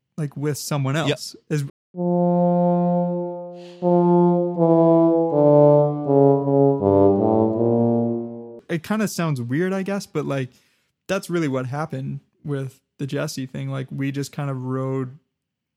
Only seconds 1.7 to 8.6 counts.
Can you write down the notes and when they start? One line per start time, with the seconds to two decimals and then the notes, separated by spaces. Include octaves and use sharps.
1.97 F3
3.83 F3
4.58 E3
5.32 D3
6.06 C#3
6.44 C#3
6.81 G2
7.19 A2
7.56 A#2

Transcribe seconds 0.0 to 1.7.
like with someone else. Yep.